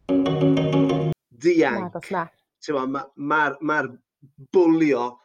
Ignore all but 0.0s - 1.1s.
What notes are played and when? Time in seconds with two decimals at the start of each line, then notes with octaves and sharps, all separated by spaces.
0.09 F#2
0.26 D#3 F#4
0.41 F#2
0.57 D#3 D#4
0.73 F#2 C#4
0.90 D#3 F4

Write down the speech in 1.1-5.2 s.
dianc. Na, does na. Mae'r ma, ma bwlio